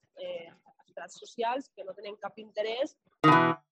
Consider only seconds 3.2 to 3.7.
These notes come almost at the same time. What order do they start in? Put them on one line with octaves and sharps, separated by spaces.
D#3 B2 E3